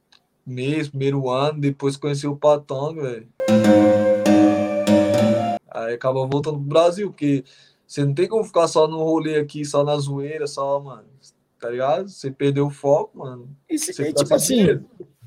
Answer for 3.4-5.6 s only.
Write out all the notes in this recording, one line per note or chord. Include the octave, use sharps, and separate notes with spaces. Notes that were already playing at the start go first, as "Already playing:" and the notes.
Already playing: C5
A2
G#2
C5
G#2 D5
G#2
B2
A2
F5